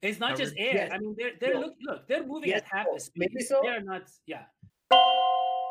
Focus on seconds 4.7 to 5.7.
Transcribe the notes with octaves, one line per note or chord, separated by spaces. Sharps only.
C5 F5 F#5 C6 F7 G7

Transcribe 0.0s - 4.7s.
It's not just Covered? air. Yes. I mean, they're they're No. look look they're moving Yes. at half a speed. maybe so. They're not. Yeah,